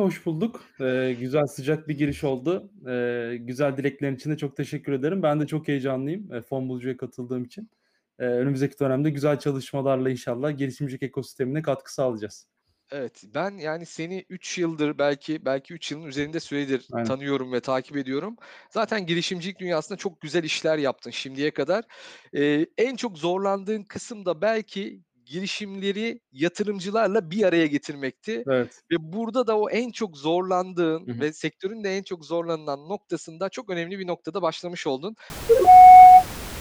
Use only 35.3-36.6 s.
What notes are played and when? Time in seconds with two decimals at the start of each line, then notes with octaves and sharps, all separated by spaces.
35.49 A#4
35.55 C5
35.60 F#4
35.66 F#5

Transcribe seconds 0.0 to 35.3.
Hoş bulduk. Ee, güzel sıcak bir giriş oldu. Ee, güzel dileklerin için de çok teşekkür ederim. Ben de çok heyecanlıyım e, fon bulucuya katıldığım için. Ee, önümüzdeki dönemde güzel çalışmalarla inşallah girişimcilik ekosistemine katkı sağlayacağız. Evet ben yani seni 3 yıldır belki belki 3 yılın üzerinde süredir Aynen. tanıyorum ve takip ediyorum. Zaten girişimcilik dünyasında çok güzel işler yaptın şimdiye kadar. Ee, en çok zorlandığın kısım da belki girişimleri yatırımcılarla bir araya getirmekti. Evet. Ve burada da o en çok zorlandığın Hı-hı. ve sektörün de en çok zorlanılan noktasında çok önemli bir noktada başlamış oldun.